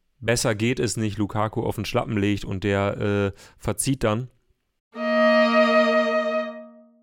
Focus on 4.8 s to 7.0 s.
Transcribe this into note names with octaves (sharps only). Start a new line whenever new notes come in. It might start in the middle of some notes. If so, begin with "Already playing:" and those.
A#3 D#5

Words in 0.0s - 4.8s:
besser geht es nicht, Lukaku auf den Schlappen legt und der äh, verzieht dann,